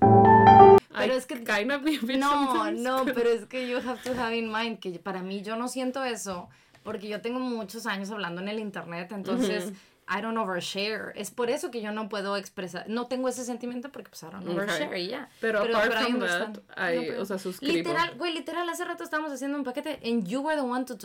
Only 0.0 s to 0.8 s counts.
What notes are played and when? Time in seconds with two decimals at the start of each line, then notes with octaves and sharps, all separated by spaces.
0.02 A2 G3 G5
0.25 A5
0.47 G5
0.59 G4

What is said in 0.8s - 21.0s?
Pero I es que kind of be a bitch No, no, pero es que you have to have in mind que para mí yo no siento eso porque yo tengo muchos años hablando en el internet, entonces I don't overshare. Es por eso que yo no puedo expresar, no tengo ese sentimiento porque pues I don't overshare y ya. Pero apart I from understand. that, I- pero- o sea, suscribo. Literal, güey, literal, hace rato estábamos haciendo un paquete and you were the one to,